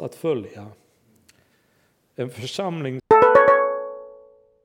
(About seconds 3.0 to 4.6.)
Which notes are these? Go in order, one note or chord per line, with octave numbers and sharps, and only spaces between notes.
A4
B4
C#5
C#5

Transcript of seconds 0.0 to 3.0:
att följa. En församling